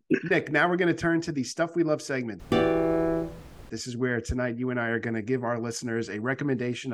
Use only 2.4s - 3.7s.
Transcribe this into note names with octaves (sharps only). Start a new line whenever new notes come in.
E3 F#4 G4 D5